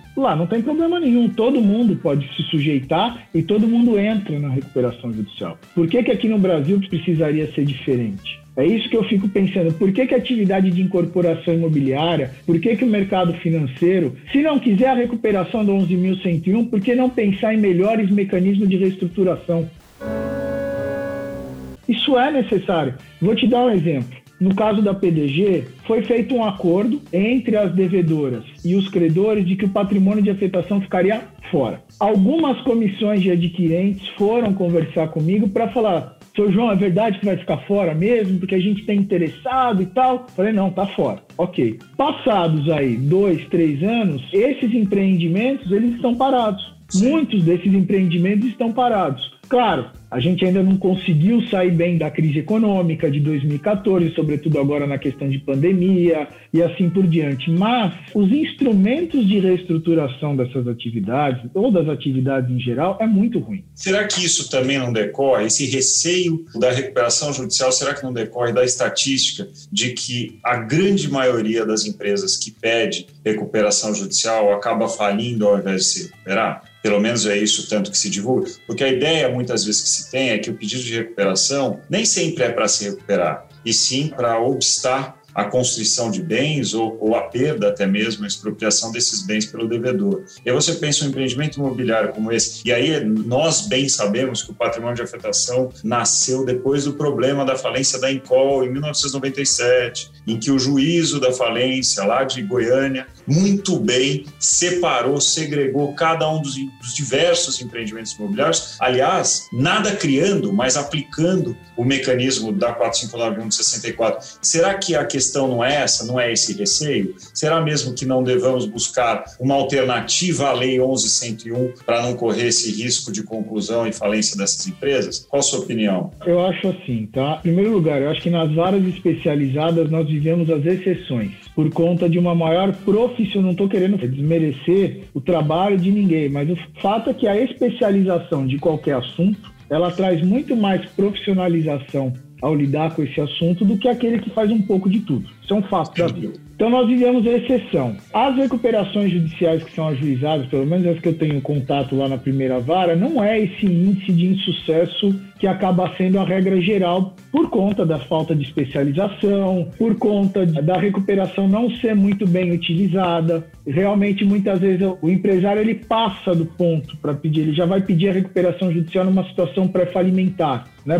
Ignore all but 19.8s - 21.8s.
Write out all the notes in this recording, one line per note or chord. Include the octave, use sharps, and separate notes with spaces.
E2 C3 A3 C#4 B4 C#5
G2 B2 G#3
C2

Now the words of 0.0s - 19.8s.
lá não tem problema nenhum. Todo mundo pode se sujeitar e todo mundo entra na recuperação judicial. Por que, que aqui no Brasil precisaria ser diferente? É isso que eu fico pensando. Por que, que a atividade de incorporação imobiliária, por que, que o mercado financeiro, se não quiser a recuperação do 11.101, por que não pensar em melhores mecanismos de reestruturação?